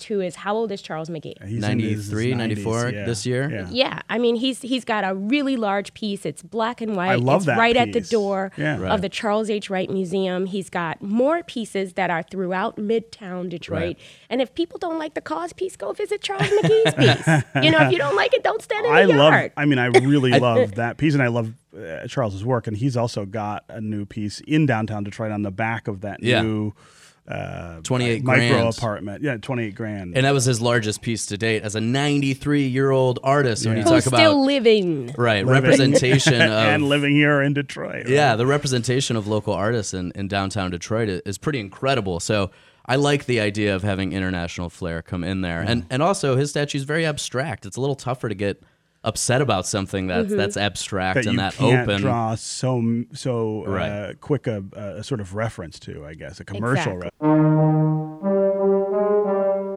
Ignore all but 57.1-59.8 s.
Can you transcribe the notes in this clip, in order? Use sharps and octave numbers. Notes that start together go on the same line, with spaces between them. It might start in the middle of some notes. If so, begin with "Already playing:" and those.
D#3
D#3
G3
G3
G#3
G3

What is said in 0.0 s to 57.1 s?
who is, how old is Charles McGee? He's in his 93, 90s, 94 yeah. this year? Yeah. Yeah, I mean he's he's got a really large piece. It's black and white. I love it's that right at the door Yeah. Right. of the Charles H. Wright Museum. He's got more pieces that are throughout Midtown Detroit. Right. And if people don't like the KAWS piece, go visit Charles McGee's piece. You know, if you don't like it, don't stand in the I love. yard. I mean, I really love that piece, and I love uh, Charles's work. And he's also got a new piece in downtown Detroit on the back of that Yeah. new uh, 28 micro grand. apartment. Yeah, twenty eight grand. And that was his largest piece to date as a 93 year old artist. When you Yeah. talk Who's still about living. right Living. representation of and living here in Detroit. Yeah, the representation of local artists in, in downtown Detroit i- is pretty incredible. So I like the idea of having international flair come in there. And and also his statue is very abstract. It's a little tougher to get upset about something that's Mm-hmm. that's abstract that and you that can't open. draw so so uh, quick a, a sort of reference to, I guess, a commercial exactly.